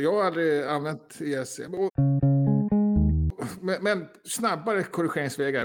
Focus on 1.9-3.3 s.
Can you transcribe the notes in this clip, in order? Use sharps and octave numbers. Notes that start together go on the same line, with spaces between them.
C#3
C#3
G#3
G#3
D#2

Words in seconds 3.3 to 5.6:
Men, men snabbare korrigeringsvägar.